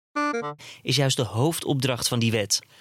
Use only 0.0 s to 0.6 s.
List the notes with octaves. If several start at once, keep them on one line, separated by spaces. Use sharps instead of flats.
D4
A#3
D3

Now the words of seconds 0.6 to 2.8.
is juist de hoofdopdracht van die wet.